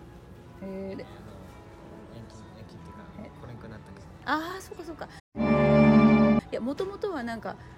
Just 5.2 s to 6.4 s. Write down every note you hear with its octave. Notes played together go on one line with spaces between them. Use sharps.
D2 G#3 A#3 D5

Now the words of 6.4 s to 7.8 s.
いやもともとはなんか